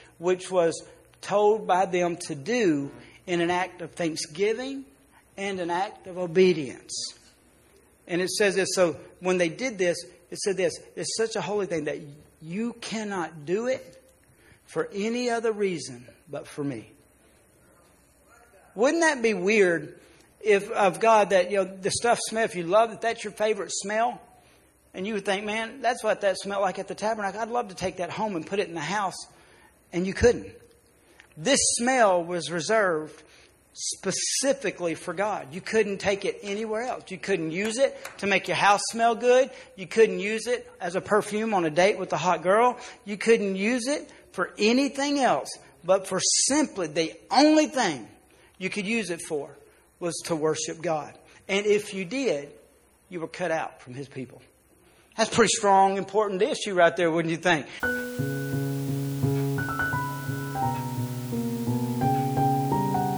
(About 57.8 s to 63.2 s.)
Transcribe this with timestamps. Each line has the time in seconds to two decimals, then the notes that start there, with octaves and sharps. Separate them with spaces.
57.83 B3 F#6
58.19 C#3
58.53 C#3
58.88 C#3
59.23 C#3
59.58 C#3 F#6
59.69 E6
59.79 F#6
59.93 C#3 B5
60.28 C#3
60.55 G5
60.62 B2 A#5
60.97 B2
61.32 A#3
61.67 B2
62.01 C#3 G5
62.37 C#3 G5
62.71 G3 A#5
62.94 F#5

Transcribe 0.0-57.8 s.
which was told by them to do in an act of thanksgiving and an act of obedience. And it says this so when they did this, it said this it's such a holy thing that you cannot do it for any other reason but for me. Wouldn't that be weird if of God that you know the stuff smell if you love it that's your favorite smell and you would think man that's what that smelled like at the tabernacle I'd love to take that home and put it in the house and you couldn't. This smell was reserved specifically for God. You couldn't take it anywhere else. You couldn't use it to make your house smell good. You couldn't use it as a perfume on a date with a hot girl. You couldn't use it for anything else, but for simply the only thing you could use it for was to worship God. And if you did, you were cut out from His people. That's pretty strong, important issue right there, wouldn't you think?